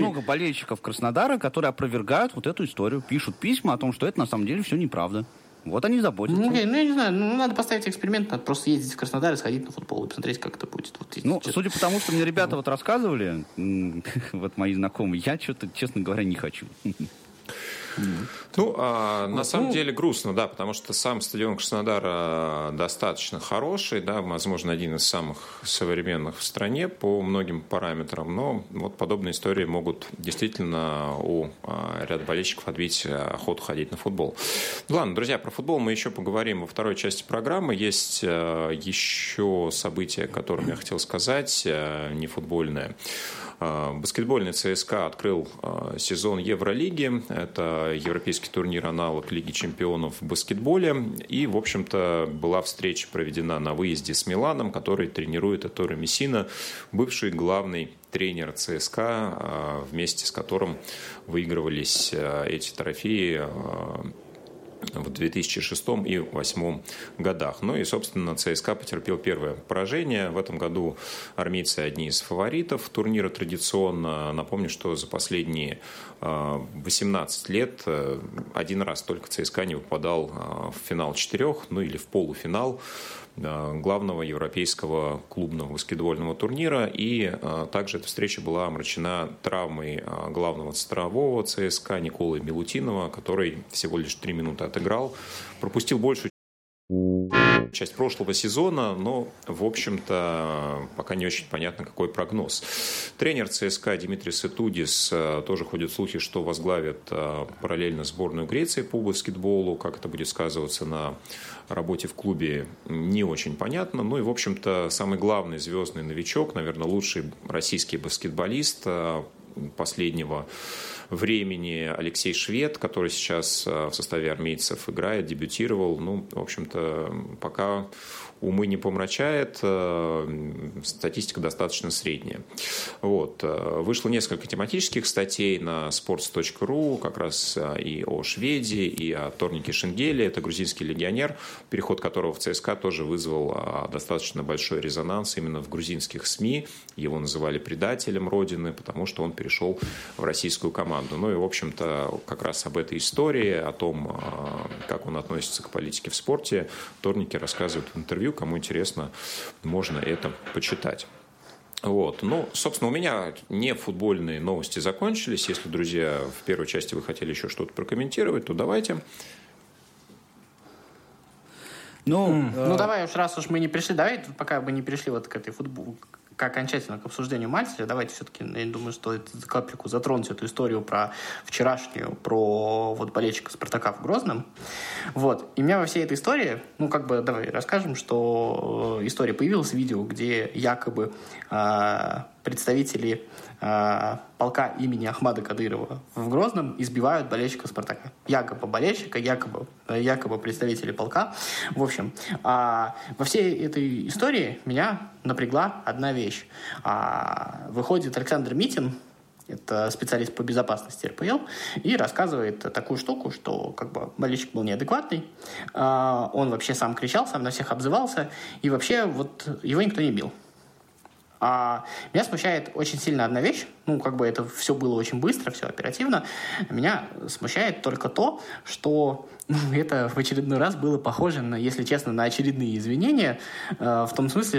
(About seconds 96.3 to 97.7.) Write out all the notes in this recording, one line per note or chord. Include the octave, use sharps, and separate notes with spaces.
F#2
A#1 C3 C#4 F4